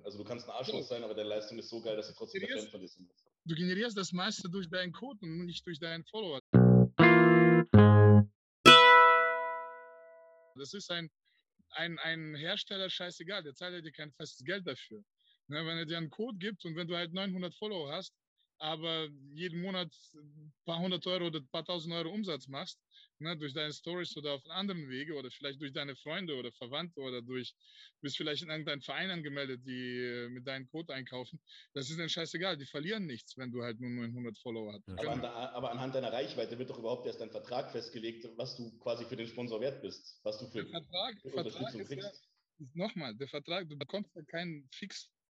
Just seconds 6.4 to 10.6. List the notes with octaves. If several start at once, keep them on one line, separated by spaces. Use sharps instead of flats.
B1
E3 A#3 F4
G#2 G#3
B4 E5